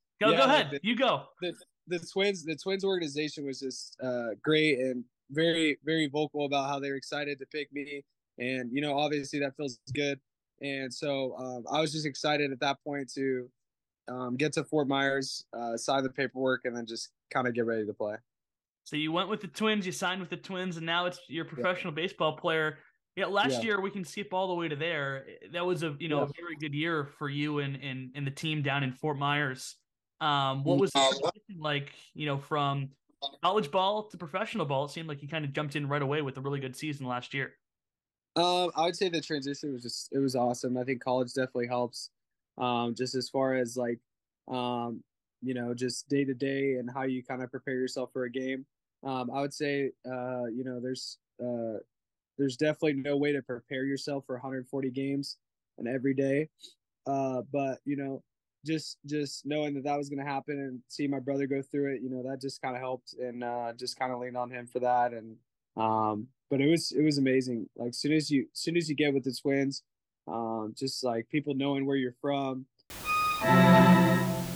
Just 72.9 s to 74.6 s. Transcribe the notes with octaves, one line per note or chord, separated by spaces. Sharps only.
D#6
C3 F3 F#3 E4 A5 A#6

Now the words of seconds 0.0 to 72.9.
go yeah, go ahead, the, you go. The, the twins, the twins organization was just uh, great and very very vocal about how they were excited to pick me, and you know obviously that feels good, and so um, I was just excited at that point to um, get to Fort Myers, uh, sign the paperwork, and then just kind of get ready to play. So you went with the Twins, you signed with the Twins, and now it's your professional yeah. baseball player. Yeah, last yeah. year we can skip all the way to there. That was a you know yeah. a very good year for you and and and the team down in Fort Myers. Um, what was uh, like? You know, from college ball to professional ball, it seemed like you kind of jumped in right away with a really good season last year. Um, I would say the transition was just it was awesome. I think college definitely helps. Um, just as far as like, um, you know, just day to day and how you kind of prepare yourself for a game. Um, I would say, uh, you know, there's uh, there's definitely no way to prepare yourself for 140 games and every day. Uh, but you know, just just knowing that that was going to happen and see my brother go through it, you know, that just kind of helped and uh, just kind of leaned on him for that. And um, but it was it was amazing. Like soon as you soon as you get with the twins, um, just like people knowing where you're from,